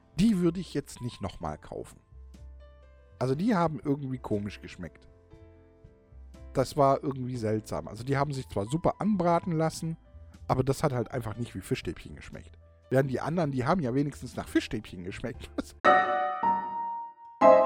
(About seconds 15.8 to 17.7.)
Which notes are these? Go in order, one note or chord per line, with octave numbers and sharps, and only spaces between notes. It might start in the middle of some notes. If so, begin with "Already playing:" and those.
D5 F#5 D#6 E6 A#6
A#5
C5 D#5 E5 G#5 C6